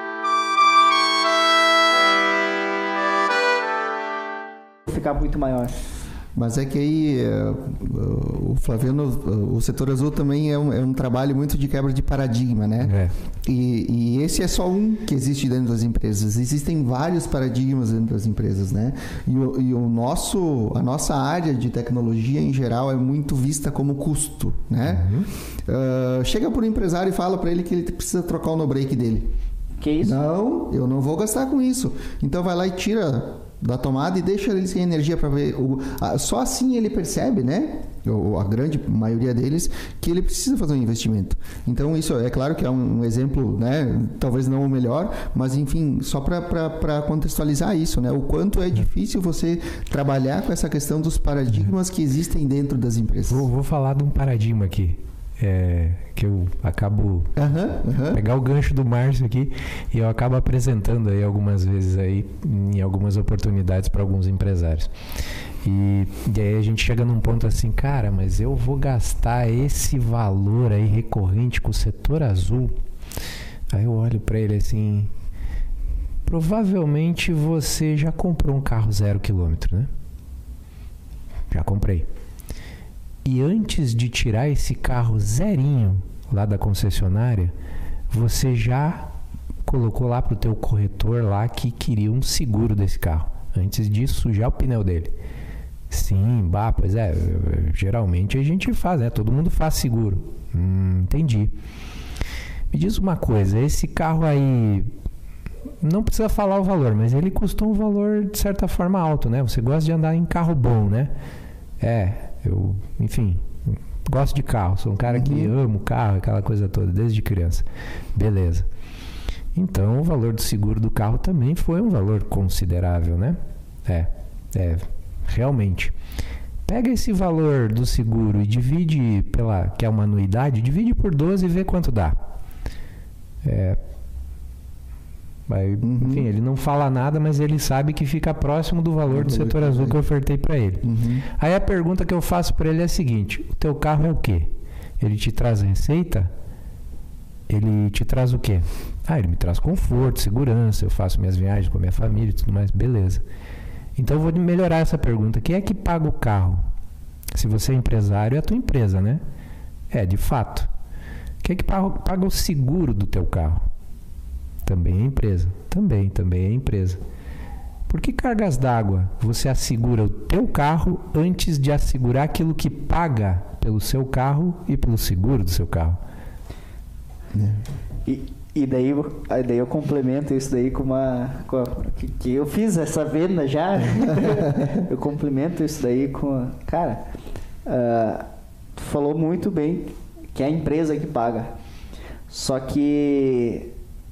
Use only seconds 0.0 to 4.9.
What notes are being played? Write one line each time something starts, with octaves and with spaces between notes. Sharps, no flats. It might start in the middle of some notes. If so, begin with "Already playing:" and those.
Already playing: A3 E4 G4
D6
A3 E4 G4 D6
C#6
E5
G3 B3 E4 G4
D5
A3 D4 G4 B4
A4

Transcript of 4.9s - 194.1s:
ficar muito maior. Mas é que aí eh, o Flaviano, o setor azul também é um, é um trabalho muito de quebra de paradigma, né? É. E, e, esse é só um que existe dentro das empresas. Existem vários paradigmas dentro das empresas, né? E o, e o nosso, a nossa área de tecnologia em geral é muito vista como custo, né? Uhum. Uh, chega por um empresário e fala para ele que ele precisa trocar o no-break dele. Que isso? Não, eu não vou gastar com isso. Então vai lá e tira da tomada e deixa ele sem energia para ver. O, a, só assim ele percebe, né? Ou a grande maioria deles, que ele precisa fazer um investimento. Então, isso é claro que é um, um exemplo, né? Talvez não o melhor, mas enfim, só para contextualizar isso, né? O quanto é difícil você trabalhar com essa questão dos paradigmas que existem dentro das empresas. Vou, vou falar de um paradigma aqui é, que eu acabo uhum, uhum. pegar o gancho do Márcio aqui e eu acabo apresentando aí algumas vezes aí em algumas oportunidades para alguns empresários. E, e, aí a gente chega num ponto assim, cara, mas eu vou gastar esse valor aí recorrente com o setor azul. Aí eu olho para ele assim, provavelmente você já comprou um carro zero quilômetro, né? Já comprei. E antes de tirar esse carro zerinho lá da concessionária, você já colocou lá para o teu corretor lá que queria um seguro desse carro. Antes disso, sujar o pneu dele. Sim, bah, pois é, geralmente a gente faz, né? Todo mundo faz seguro. Hum, entendi. Me diz uma coisa, esse carro aí não precisa falar o valor, mas ele custou um valor de certa forma alto, né? Você gosta de andar em carro bom, né? É, eu, enfim, gosto de carro, sou um cara uhum. que amo carro, aquela coisa toda, desde criança. Beleza. Então, o valor do seguro do carro também foi um valor considerável, né? É, é, realmente. Pega esse valor do seguro e divide pela, que é uma anuidade, divide por 12 e vê quanto dá. É, Aí, uhum. Enfim, ele não fala nada, mas ele sabe que fica próximo do valor do setor azul que eu ofertei para ele. Uhum. Aí a pergunta que eu faço para ele é a seguinte: o teu carro é o quê? Ele te traz receita? Ele te traz o quê? Ah, ele me traz conforto, segurança, eu faço minhas viagens com a minha família e tudo mais, beleza. Então eu vou melhorar essa pergunta. Quem é que paga o carro? Se você é empresário, é a tua empresa, né? É, de fato. Quem é que paga o seguro do teu carro? Também é empresa. Também, também é empresa. Por que cargas d'água você assegura o teu carro antes de assegurar aquilo que paga pelo seu carro e pelo seguro do seu carro? É. E, e daí, daí eu complemento isso daí com uma. Com a, que, que, eu fiz essa venda já. eu complemento isso daí com. Cara, uh, tu falou muito bem que é a empresa que paga. Só que